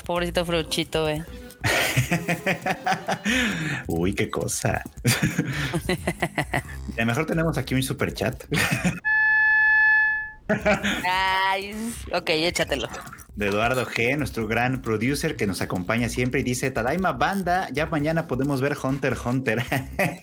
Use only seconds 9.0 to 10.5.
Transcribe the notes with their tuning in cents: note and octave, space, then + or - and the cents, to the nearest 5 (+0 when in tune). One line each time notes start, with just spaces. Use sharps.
A5 -35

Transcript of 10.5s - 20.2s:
Ay, ok, échatelo. De Eduardo G, nuestro gran producer que nos acompaña siempre y dice: Tadaima Banda, ya mañana podemos ver Hunter Hunter.